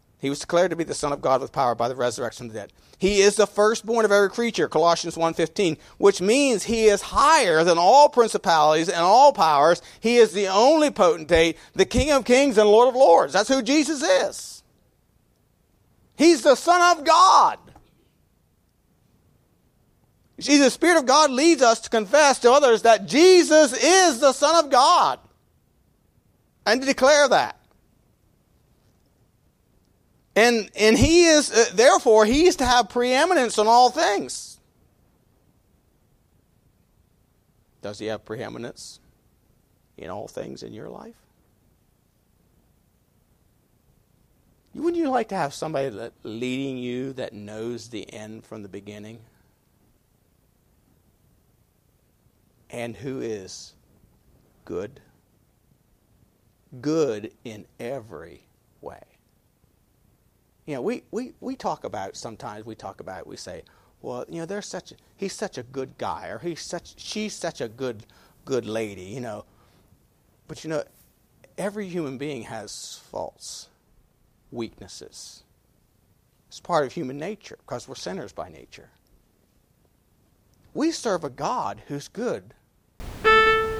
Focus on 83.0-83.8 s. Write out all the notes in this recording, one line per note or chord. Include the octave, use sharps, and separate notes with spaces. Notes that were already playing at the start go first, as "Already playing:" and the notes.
A4